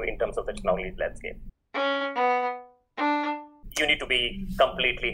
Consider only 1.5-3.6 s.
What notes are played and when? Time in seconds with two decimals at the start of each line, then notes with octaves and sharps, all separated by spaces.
1.74 C#4
2.15 B3
2.97 D4